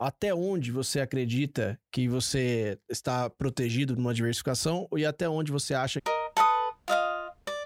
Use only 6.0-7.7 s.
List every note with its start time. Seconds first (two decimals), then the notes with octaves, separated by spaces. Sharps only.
6.06 A#4 D#5
6.37 A4 B4 A#5 D#6
6.88 F4 D#5 F5 D#6
7.47 D5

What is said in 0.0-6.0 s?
Até onde você acredita que você está protegido numa diversificação e até onde você acha